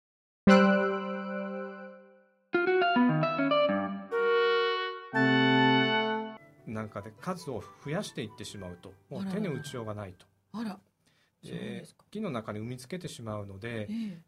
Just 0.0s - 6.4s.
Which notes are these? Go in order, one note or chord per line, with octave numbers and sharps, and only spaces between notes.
G3 C5 E6 F#6 D7
F4
F#4
F5
B3
D#3
E5
C#4
D5
G2
F#4 A#4
C3 A3 F#5 A5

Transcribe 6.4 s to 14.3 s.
なんかで数を増やしていってしまうともう手に打ちようがないと。あらで木の中に産みつけてしまうので、ええ。